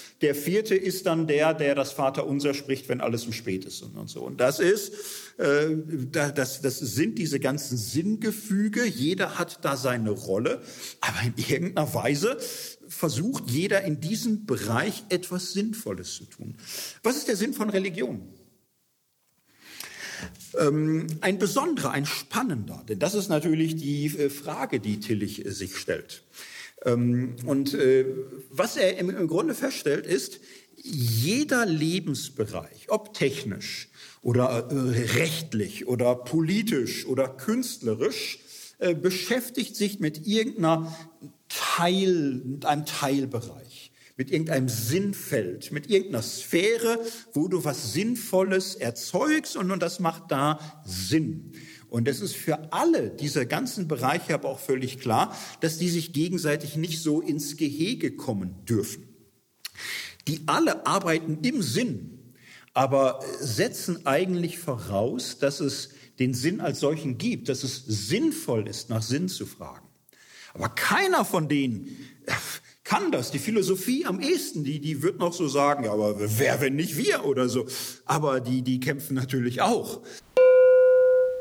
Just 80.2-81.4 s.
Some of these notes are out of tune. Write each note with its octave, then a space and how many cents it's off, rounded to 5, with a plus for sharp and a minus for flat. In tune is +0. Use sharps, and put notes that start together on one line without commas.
C5 -45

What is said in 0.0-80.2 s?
Der vierte ist dann der, der das Vaterunser spricht, wenn alles im Spät ist und, so. Und das ist, äh, das, das sind diese ganzen Sinngefüge. Jeder hat da seine Rolle, aber in irgendeiner Weise versucht jeder in diesem Bereich etwas Sinnvolles zu tun. Was ist der Sinn von Religion? Ähm, ein besonderer, ein spannender, denn das ist natürlich die äh, Frage, die Tillich äh, sich stellt. Ähm, und äh, was er im Grunde feststellt, ist, jeder Lebensbereich, ob technisch oder rechtlich oder politisch oder künstlerisch, beschäftigt sich mit irgendeiner Teil, mit einem Teilbereich mit irgendeinem Sinnfeld, mit irgendeiner Sphäre, wo du was Sinnvolles erzeugst und, und das macht da Sinn. Und es ist für alle diese ganzen Bereiche aber auch völlig klar, dass die sich gegenseitig nicht so ins Gehege kommen dürfen. Die alle arbeiten im Sinn, aber setzen eigentlich voraus, dass es den Sinn als solchen gibt, dass es sinnvoll ist, nach Sinn zu fragen. Aber keiner von denen kann das. Die Philosophie am ehesten, die, die wird noch so sagen, ja, aber wer, wenn nicht wir oder so. Aber die, die kämpfen natürlich auch.